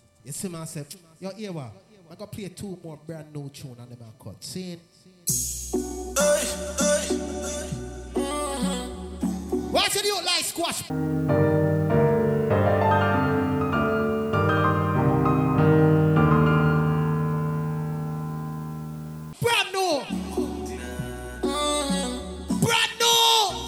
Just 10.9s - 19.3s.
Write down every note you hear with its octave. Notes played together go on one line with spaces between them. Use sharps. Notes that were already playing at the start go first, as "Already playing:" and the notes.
Already playing: F2 D#3 A#4
G2 D#3 A#4 D5
D2 D3 A#4 D5
G2 D3 C5 D#5
D5 F5
F5 A5
D#6 G6
D6 F6
F2 D3
D#6
D2 D3 D6 F6
G2 D#3 D6 F6
D#6 G6
D6
C6 D#6
C2 C3 D#3
C6 D#6
G2 D#3
D#2 D3 D6 F6
C6 D#6
D6 F6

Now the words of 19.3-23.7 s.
Brand new! Brand new!